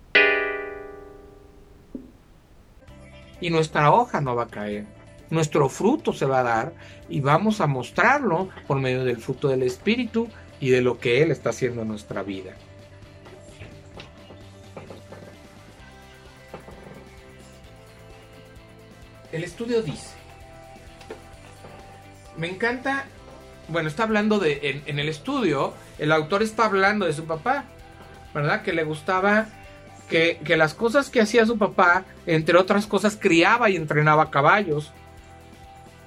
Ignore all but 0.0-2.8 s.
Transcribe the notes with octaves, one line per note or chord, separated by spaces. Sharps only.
D4 G4 G#4 B4 D#5 E5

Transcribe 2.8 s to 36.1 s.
Y nuestra hoja no va a caer. Nuestro fruto se va a dar y vamos a mostrarlo por medio del fruto del Espíritu y de lo que Él está haciendo en nuestra vida. El estudio dice, me encanta, bueno, está hablando de, en, el estudio, el autor está hablando de su papá, ¿verdad? Que le gustaba que, que, las cosas que hacía su papá, entre otras cosas, criaba y entrenaba caballos.